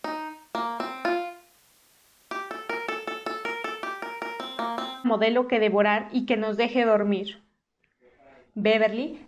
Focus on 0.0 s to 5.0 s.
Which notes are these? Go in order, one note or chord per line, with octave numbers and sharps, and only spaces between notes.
D#4
A#3
C4
F4
G4
A4
A#4
A4
A4
A4
A#4
A4
G4
A#4
A#4
C4
A#3
C4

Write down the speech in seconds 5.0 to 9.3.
modelo que devorar y que nos deje dormir. Beverly